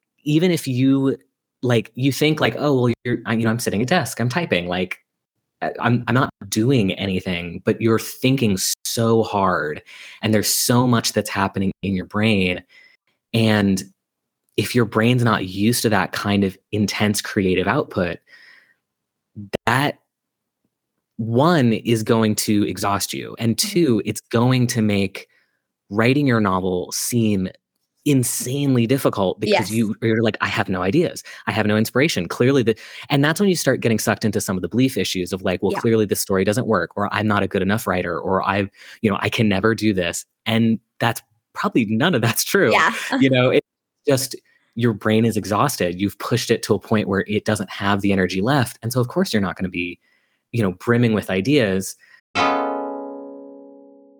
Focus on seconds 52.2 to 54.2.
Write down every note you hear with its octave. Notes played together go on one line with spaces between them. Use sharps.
G#3 B3 C#4 F4 A4